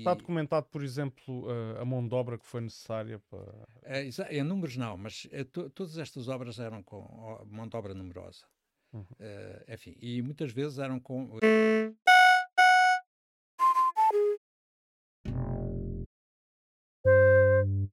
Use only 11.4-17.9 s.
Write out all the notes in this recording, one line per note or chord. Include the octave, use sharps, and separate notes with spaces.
A3
F#5
F#5
C6
C6
A5
G#4
F1 B2
G2 C5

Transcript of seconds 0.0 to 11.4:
Está documentado, por exemplo, a mão de obra que foi necessária para... em números não, mas to todas estas obras eram com mão de obra numerosa. Uhum. enfim, e muitas vezes eram com...